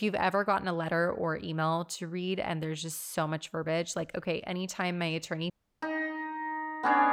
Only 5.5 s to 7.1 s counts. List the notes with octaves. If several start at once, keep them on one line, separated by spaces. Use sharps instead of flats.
D#4
B3 C#4 D4 C#5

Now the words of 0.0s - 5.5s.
you've ever gotten a letter or email to read and there's just so much verbiage, like, okay, anytime my attorney